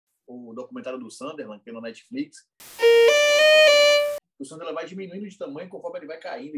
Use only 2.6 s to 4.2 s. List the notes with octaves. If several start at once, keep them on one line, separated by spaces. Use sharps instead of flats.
A#4
D5
D#5
D5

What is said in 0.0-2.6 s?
o documentário do Sunderland, que é no Netflix,